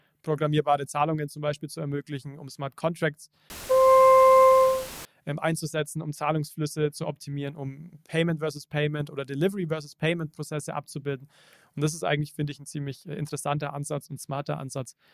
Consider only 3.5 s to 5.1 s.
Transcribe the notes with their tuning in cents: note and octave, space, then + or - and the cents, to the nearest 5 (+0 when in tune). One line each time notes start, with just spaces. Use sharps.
C5 +5